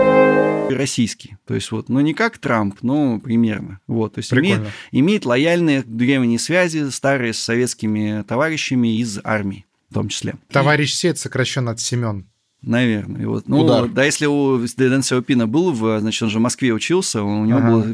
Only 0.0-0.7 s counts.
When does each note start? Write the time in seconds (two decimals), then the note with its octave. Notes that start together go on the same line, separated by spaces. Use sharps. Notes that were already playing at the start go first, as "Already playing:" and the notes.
Already playing: G#2 D#3 G#3 C4 C5
0.35 D4 D5